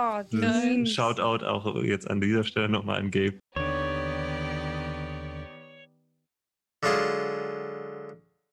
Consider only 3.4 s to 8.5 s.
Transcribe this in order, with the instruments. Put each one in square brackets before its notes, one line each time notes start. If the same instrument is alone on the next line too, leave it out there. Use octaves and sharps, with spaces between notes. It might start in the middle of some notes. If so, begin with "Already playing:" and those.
[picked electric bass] D#2 D3 [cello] D#3 B3 [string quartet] G4 D5 [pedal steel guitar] C#5
[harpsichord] D3 F#3 G#3 F4 G#4 A5